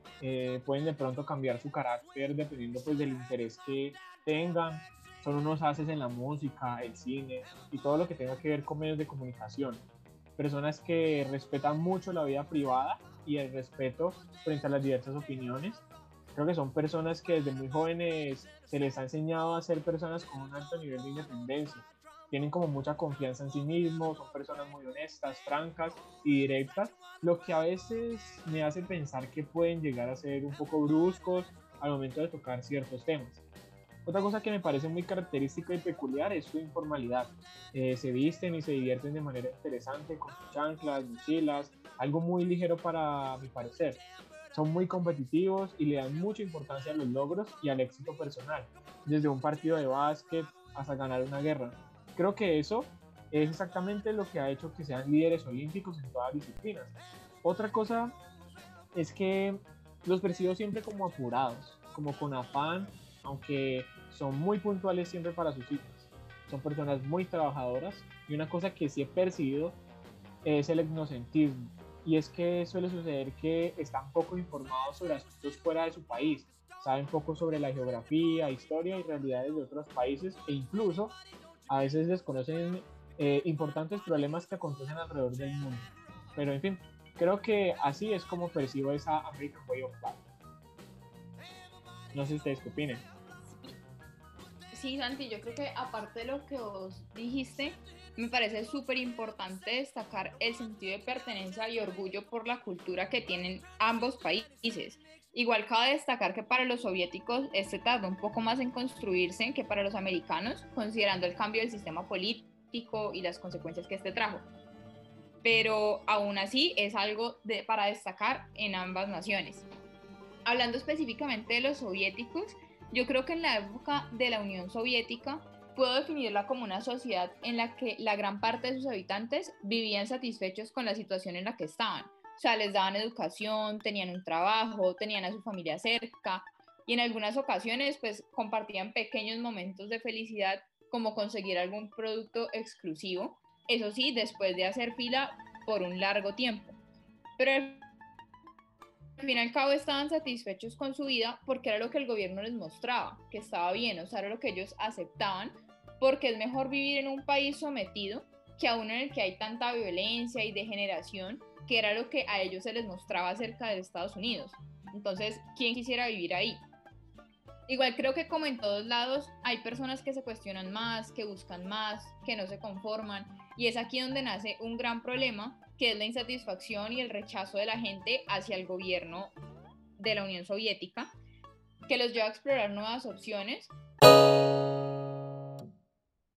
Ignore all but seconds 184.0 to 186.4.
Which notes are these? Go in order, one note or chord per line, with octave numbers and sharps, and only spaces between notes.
C#3 D#4 B4 D#5